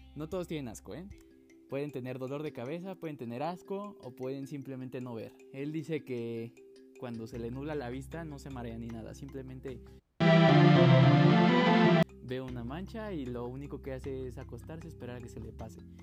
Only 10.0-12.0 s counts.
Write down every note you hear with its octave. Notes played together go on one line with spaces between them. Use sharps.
E3 G3
D3 F3
C3 E3
D3 F3
G3
F3 A3
G3 B3
F3 A3
E3 G3